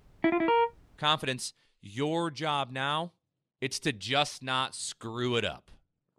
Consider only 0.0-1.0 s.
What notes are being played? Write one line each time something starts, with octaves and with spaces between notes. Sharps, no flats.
E4
F4
E4
A#4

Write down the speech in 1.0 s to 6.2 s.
confidence. Your job now, it's to just not screw it up,